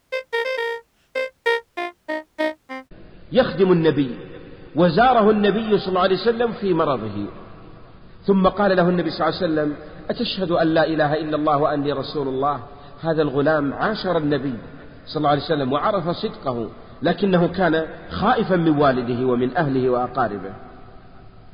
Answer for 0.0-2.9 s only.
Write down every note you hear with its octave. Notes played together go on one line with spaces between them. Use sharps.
C5
A#4
C5
A#4
C5
A#4
F4
D#4
D#4
C4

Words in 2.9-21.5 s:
يخدم النبي وزاره النبي صلى الله عليه وسلم في مرضه. ثم قال له النبي صلى الله عليه وسلم أتشهد أن لا إله إلا الله وأني رسول الله؟ هذا الغلام عاشر النبي صلى الله عليه وسلم وعرف صدقه لكنه كان خائفا من والده ومن أهله وأقاربه.